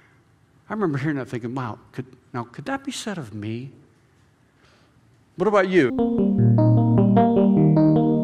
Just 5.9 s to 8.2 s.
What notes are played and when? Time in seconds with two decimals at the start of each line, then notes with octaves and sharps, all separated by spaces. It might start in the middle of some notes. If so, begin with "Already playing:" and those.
Already playing: C4
5.99 A#3
6.18 G3
6.38 A#2
6.58 D#4
6.77 A#3
6.98 G3
7.16 A#3
7.36 G3
7.57 D#3
7.76 D#4
7.96 A#3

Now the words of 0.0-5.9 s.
I remember hearing that thinking, wow, could, now could that be said of me? What about you?